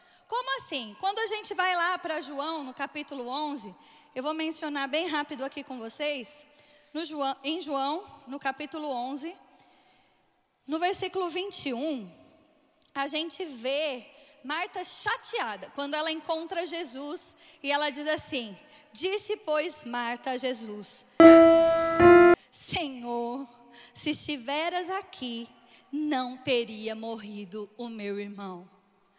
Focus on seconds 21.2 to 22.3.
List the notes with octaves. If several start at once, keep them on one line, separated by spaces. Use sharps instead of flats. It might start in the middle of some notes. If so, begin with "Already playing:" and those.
Already playing: E4
F4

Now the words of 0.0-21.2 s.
Como assim? Quando a gente vai lá para João, no capítulo 11, eu vou mencionar bem rápido aqui com vocês, João, em João, no capítulo 11, no versículo 21, a gente vê Marta chateada quando ela encontra Jesus e ela diz assim: Disse, pois, Marta a Jesus: